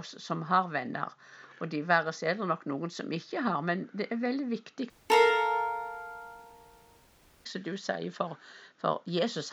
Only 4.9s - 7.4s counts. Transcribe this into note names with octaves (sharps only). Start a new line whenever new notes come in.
A4 A#4 F5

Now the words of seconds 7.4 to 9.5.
som du sier, for, for Jesus